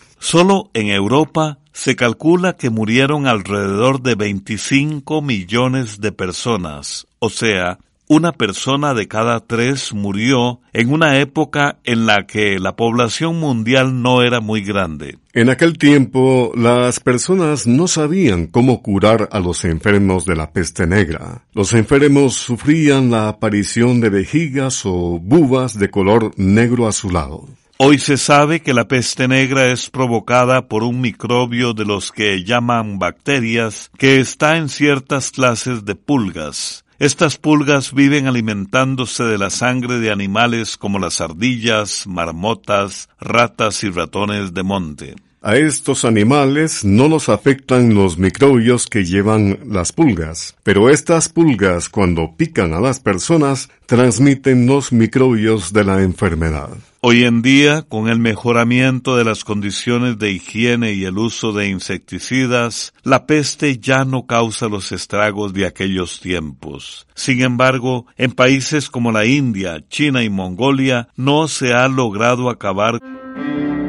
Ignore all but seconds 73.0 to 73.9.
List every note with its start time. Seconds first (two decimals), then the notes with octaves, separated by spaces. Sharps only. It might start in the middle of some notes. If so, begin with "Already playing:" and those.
Already playing: C4
73.14 C4
73.35 D3 C4
73.56 B1